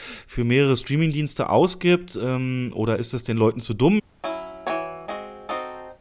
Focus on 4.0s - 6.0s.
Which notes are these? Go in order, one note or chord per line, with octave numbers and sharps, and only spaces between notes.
F#3 C#4 E4
E3 C4 F#4 C#5
G#3 C4 F#4
C4 D#4 F#4 A4 C5